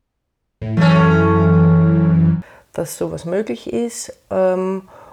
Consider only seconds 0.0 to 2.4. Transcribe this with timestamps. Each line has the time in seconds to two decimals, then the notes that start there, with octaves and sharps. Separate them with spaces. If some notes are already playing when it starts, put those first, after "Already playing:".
0.61 A2
0.77 F#2 E3 A3 C#4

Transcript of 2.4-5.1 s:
dass sowas möglich ist ähm,